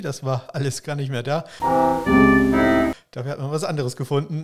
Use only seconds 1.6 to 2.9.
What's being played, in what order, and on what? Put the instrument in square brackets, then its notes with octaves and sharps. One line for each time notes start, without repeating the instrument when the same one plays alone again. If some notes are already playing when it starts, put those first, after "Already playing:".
[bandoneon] C3 E3 [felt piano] A#5
[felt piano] C#2 C3 [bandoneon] D5
[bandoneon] A2 D#4 E4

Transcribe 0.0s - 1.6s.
Das war alles gar nicht mehr da.